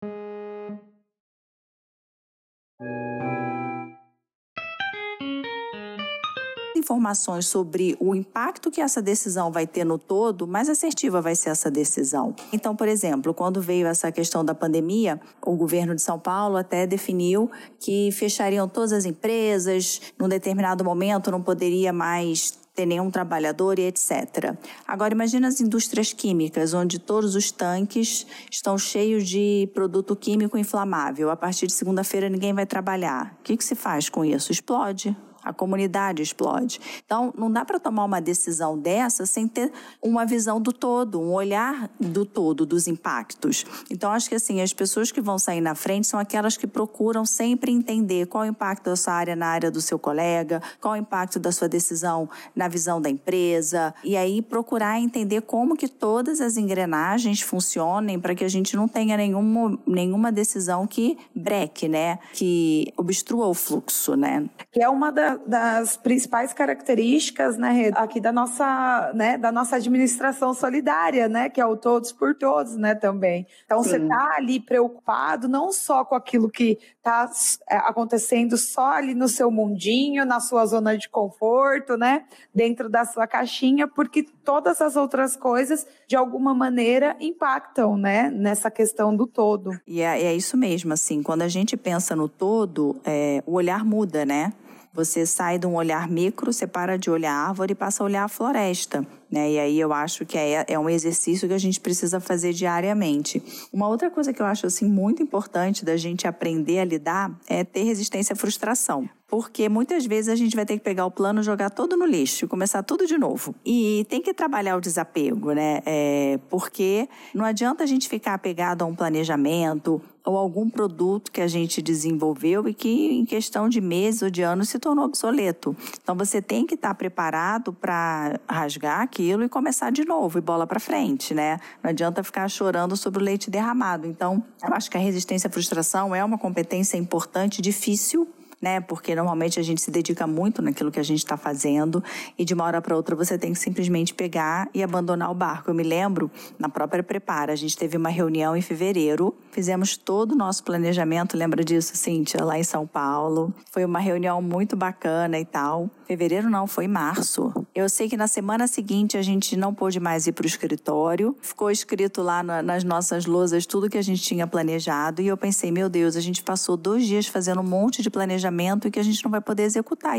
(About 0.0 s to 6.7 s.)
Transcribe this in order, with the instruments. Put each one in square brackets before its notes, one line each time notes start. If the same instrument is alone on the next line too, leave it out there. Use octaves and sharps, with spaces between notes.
[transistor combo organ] G#3
[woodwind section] D#2 D5 G#5 [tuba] B2
[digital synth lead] C3 [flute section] E4 G5
[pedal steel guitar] E5
G5
G#4
C#4
A#4
G#3
D5
D#6
C5
A#4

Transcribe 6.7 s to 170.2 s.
informações sobre o impacto que essa decisão vai ter no todo, mais assertiva vai ser essa decisão. Então, por exemplo, quando veio essa questão da pandemia, o governo de São Paulo até definiu que fechariam todas as empresas, num determinado momento não poderia mais ter nenhum trabalhador e etc. Agora imagine as indústrias químicas, onde todos os tanques estão cheios de produto químico inflamável. A partir de segunda-feira ninguém vai trabalhar. O que, que se faz com isso? Explode a comunidade explode. Então, não dá para tomar uma decisão dessa sem ter uma visão do todo, um olhar do todo dos impactos. Então, acho que assim, as pessoas que vão sair na frente são aquelas que procuram sempre entender qual é o impacto da sua área na área do seu colega, qual é o impacto da sua decisão na visão da empresa, e aí procurar entender como que todas as engrenagens funcionem para que a gente não tenha nenhuma, nenhuma decisão que breque, né? Que obstrua o fluxo, né? Que é uma da das principais características, né, aqui da nossa, né, da nossa administração solidária, né, que é o todos por todos, né, também. Então, Sim. você tá ali preocupado não só com aquilo que tá é, acontecendo só ali no seu mundinho, na sua zona de conforto, né, dentro da sua caixinha, porque todas as outras coisas, de alguma maneira, impactam, né, nessa questão do todo. E é, é isso mesmo, assim, quando a gente pensa no todo, é, o olhar muda, né? Você sai de um olhar micro, você para de olhar a árvore e passa a olhar a floresta. Né? E aí eu acho que é, é um exercício que a gente precisa fazer diariamente. Uma outra coisa que eu acho assim muito importante da gente aprender a lidar é ter resistência à frustração. Porque muitas vezes a gente vai ter que pegar o plano, jogar todo no lixo e começar tudo de novo. E tem que trabalhar o desapego, né? É, porque não adianta a gente ficar apegado a um planejamento ou algum produto que a gente desenvolveu e que em questão de meses ou de anos se tornou obsoleto. Então você tem que estar preparado para rasgar aquilo e começar de novo e bola para frente, né? Não adianta ficar chorando sobre o leite derramado. Então, eu acho que a resistência à frustração é uma competência importante, difícil, né? Porque normalmente a gente se dedica muito naquilo que a gente está fazendo e de uma hora para outra você tem que simplesmente pegar e abandonar o barco. Eu me lembro, na própria Prepara, a gente teve uma reunião em fevereiro, fizemos todo o nosso planejamento, lembra disso, Cíntia, lá em São Paulo. Foi uma reunião muito bacana e tal. Fevereiro não, foi março. Eu sei que na semana seguinte a gente não pôde mais ir para o escritório. Ficou escrito lá na, nas nossas lousas tudo que a gente tinha planejado. E eu pensei, meu Deus, a gente passou dois dias fazendo um monte de planejamento e que a gente não vai poder executar.